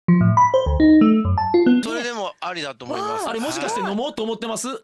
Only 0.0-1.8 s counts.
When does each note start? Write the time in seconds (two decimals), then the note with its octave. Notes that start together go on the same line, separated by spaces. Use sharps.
0.08 F3
0.21 A2
0.37 B5
0.54 C5
0.66 D2
0.80 D#4
1.01 A3
1.25 F#2
1.38 A5
1.54 F4
1.66 B3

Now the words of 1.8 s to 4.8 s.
それでもありだと思います。あれもしかしてはい飲もうと思ってます？